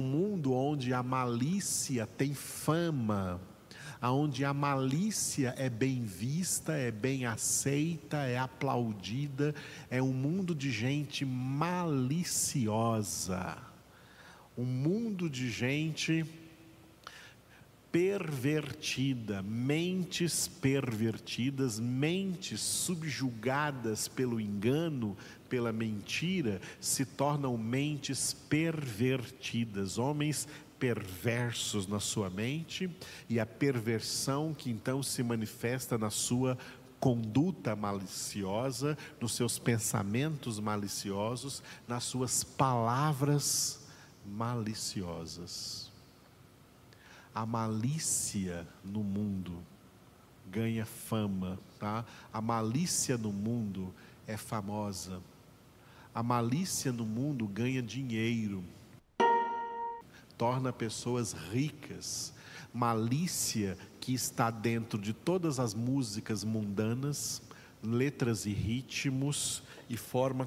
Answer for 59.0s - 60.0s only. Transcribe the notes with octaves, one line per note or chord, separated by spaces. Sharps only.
A#4